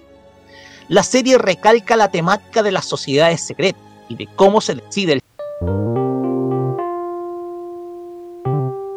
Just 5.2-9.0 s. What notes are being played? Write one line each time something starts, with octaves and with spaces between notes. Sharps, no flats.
D5
F2
G2 A#4
G#2
A#2
C3 G4
F4
G4
F4
C3 G4
D3
C3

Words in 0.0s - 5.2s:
La serie recalca la temática de las sociedades secretas y de cómo se decide el